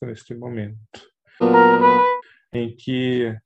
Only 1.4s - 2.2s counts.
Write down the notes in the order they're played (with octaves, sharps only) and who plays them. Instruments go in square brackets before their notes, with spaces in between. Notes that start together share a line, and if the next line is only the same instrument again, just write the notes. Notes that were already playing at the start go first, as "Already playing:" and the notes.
Already playing: [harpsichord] A#2 F#3 B3 D4 F4
[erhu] A#4
B4